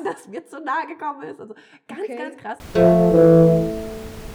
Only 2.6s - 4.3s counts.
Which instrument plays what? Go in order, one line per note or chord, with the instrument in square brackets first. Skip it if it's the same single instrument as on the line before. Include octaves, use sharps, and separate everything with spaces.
[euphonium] F3 [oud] A3
[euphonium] E3